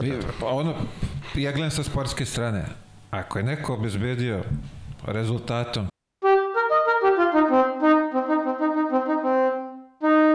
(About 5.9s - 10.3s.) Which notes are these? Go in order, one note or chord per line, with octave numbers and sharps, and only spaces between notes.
G4
A#4
D#5
A#4
G4
F4
D#4
C4
D#4
C4
D#4
C4
D#4
D#4
C4
D#4
C4
D#4